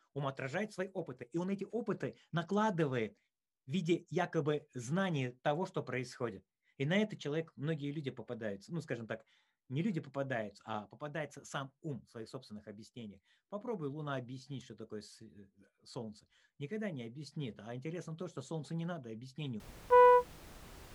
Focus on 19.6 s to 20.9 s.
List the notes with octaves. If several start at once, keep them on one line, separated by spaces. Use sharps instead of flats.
B4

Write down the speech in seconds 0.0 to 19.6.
Ум отражает свои опыты, и он эти опыты накладывает в виде якобы знания того, что происходит. И на это человек, многие люди попадаются, ну, скажем так, не люди попадаются, а попадается сам ум в своих собственных объяснениях. Попробуй Луна объяснить, что такое э, Солнце. Никогда не объяснит. А интересно то, что Солнце не надо объяснения.